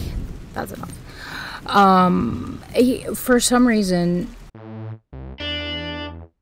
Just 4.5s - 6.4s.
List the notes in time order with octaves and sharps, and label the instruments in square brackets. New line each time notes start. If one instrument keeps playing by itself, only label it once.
[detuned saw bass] A2
C2
[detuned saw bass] E2 [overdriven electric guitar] D4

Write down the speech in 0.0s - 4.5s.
that's enough. Um, for some reason,